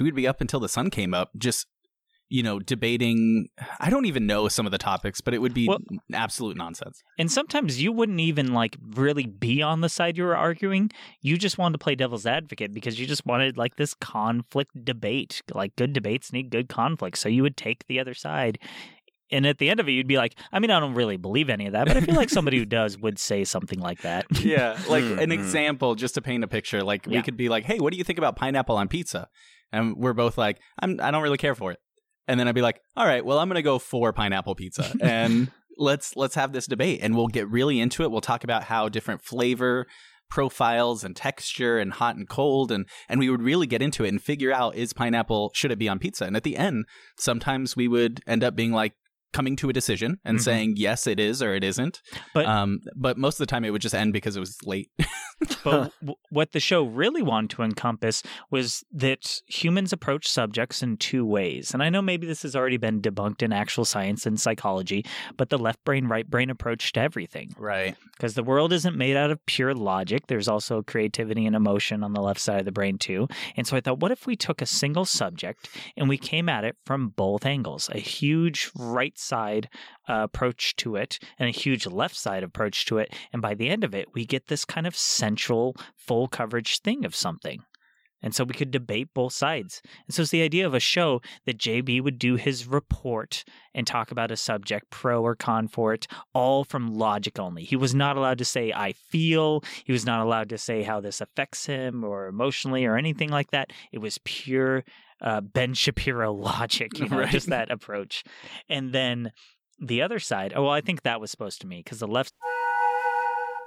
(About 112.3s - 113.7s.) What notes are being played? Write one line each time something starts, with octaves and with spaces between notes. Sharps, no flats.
B4 G#5 A#5 F#6